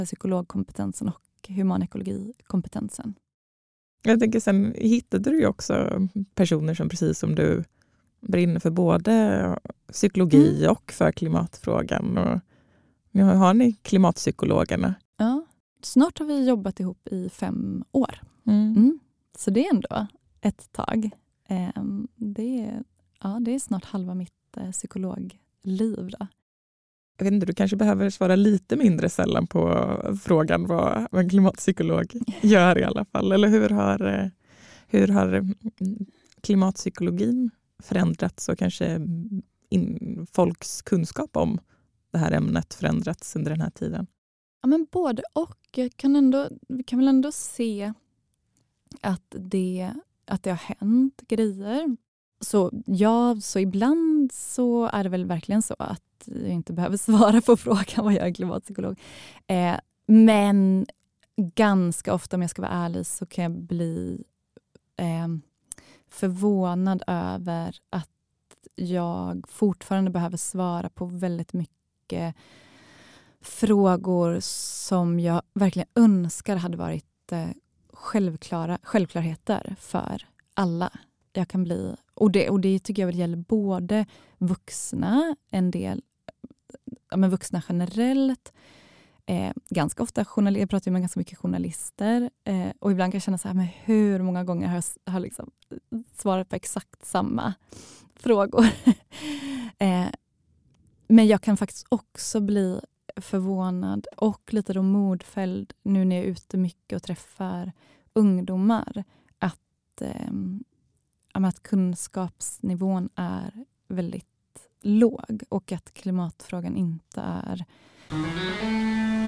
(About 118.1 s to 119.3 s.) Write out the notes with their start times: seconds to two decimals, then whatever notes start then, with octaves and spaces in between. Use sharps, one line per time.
118.12 D#3
118.24 E3
118.36 F#3
118.48 G#3
118.60 A3